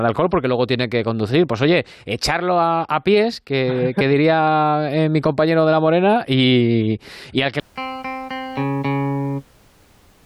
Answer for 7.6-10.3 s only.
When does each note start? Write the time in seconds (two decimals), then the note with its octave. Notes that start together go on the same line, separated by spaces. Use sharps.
7.78 C4
8.04 C4
8.31 C4
8.57 C#3
8.84 C#3